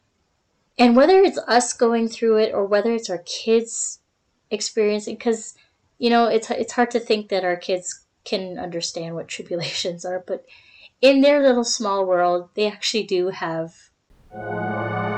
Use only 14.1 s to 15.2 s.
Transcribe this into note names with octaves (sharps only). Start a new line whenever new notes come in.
A2 F3 G#3 F#5
D5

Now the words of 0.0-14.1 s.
And whether it's us going through it or whether it's our kids experiencing, because, you know, it's, it's hard to think that our kids can understand what tribulations are, but in their little small world, they actually do have